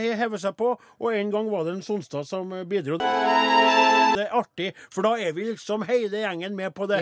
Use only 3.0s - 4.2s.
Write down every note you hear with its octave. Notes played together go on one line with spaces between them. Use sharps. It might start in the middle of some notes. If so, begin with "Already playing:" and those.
Already playing: A3 C4 E4 G#4 F#5
A#5
A5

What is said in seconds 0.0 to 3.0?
hever seg på, og en gang var det en Sonstad som bidro.